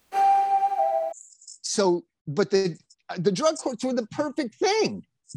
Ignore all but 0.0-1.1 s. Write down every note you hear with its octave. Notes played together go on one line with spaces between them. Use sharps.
G5
E5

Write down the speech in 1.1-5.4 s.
so but the the drug courts were the perfect thing